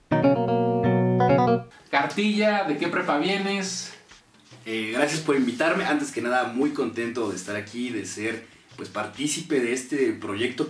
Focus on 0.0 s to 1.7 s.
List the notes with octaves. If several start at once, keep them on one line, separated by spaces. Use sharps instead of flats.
B2 D#3 F#3 D#4
C#3 C#4
A#3
A#3
B2 F#3
B3
C#3 C#4
B3
A#3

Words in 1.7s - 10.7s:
Cartilla, ¿de qué prepa vienes? Eh, gracias por invitarme. Antes que nada, muy contento de estar aquí, de ser pues partícipe de este proyecto